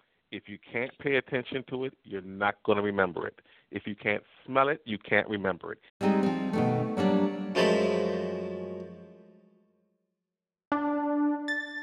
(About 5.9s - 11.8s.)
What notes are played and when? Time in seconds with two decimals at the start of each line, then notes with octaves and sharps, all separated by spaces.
6.01 G3 G#3 C4 D#4 G#4
6.23 F3 C4
6.53 B2 D#3 A3
6.97 F#3 G3 A#3 D4
7.55 F#2 F3 G#3 A3 B5
10.72 D4
11.48 A6